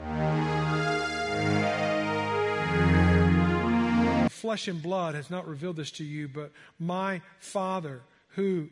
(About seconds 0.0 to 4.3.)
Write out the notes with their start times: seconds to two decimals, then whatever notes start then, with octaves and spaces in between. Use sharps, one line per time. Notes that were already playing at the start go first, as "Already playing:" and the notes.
Already playing: D#2 D#3
0.23 G#4
0.56 F5
1.22 G#2 D#3 F5
1.54 D#5
1.88 A#4
2.20 G#4
2.54 F2 D#3
3.19 F4
3.53 A#3
3.86 F2 D#3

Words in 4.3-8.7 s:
flesh and blood has not revealed this to you, but my Father who